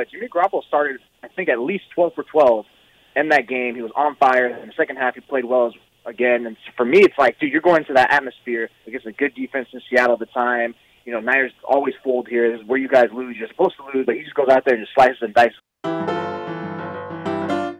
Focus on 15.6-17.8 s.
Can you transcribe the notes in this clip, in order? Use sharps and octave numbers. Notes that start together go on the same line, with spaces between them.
E3 E4 G4
G2
F4 A4
G1
G1
E3
G2
G1
G1
E3
G2 E4 G4
G1
D4 F4